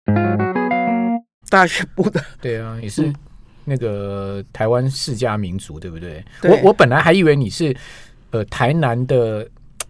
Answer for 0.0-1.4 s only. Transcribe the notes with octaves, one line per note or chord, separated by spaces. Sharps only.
G#2
F4
F#3
F#3 F#4
B3 G#4
F#3 F5
A#3